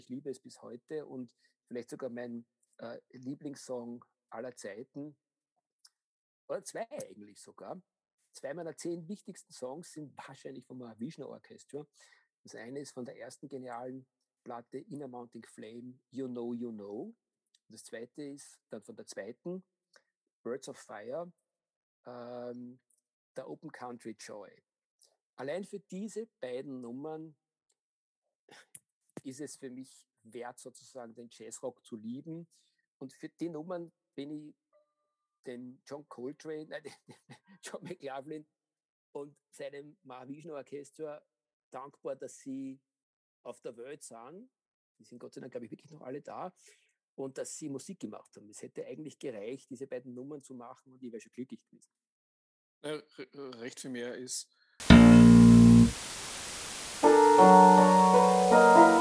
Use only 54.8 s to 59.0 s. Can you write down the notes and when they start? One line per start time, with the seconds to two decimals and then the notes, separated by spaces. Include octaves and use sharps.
54.90 A#1
57.03 D4 A4 A#4 G#5
57.38 F#3 D4
57.77 C#5 D5 A#5
58.13 B4 C5
58.50 A#3 A#4 D#5
58.75 E4 F#4 A#4 F5